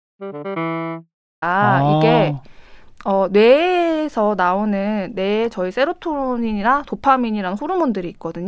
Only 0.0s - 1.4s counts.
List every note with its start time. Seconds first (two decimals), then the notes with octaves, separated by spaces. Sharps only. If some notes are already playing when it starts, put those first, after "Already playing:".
0.21 G3
0.32 D3
0.44 G3
0.56 E3